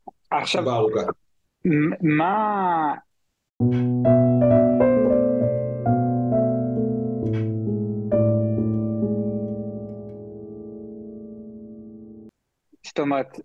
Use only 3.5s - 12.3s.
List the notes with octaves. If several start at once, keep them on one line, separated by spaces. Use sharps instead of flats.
B2
B2 E5
D5
B2 E5
C5
A3
C5
D5
B2 D5
B2 F5
A3 E5
A3
A2
G#3
A2 D5
A2
G#3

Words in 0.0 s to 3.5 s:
עכשיו, מה...